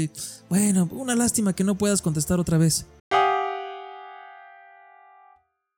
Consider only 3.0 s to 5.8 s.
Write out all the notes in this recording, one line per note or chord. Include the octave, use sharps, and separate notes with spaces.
G4 F5 F#5 G#5 D#6